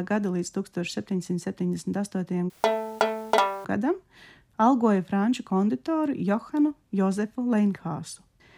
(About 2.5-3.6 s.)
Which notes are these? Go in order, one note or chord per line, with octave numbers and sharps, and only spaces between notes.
A3
A3
A3
G3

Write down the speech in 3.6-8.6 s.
gadam algoja franču konditoru Johanu Jozefu Leinhāsu.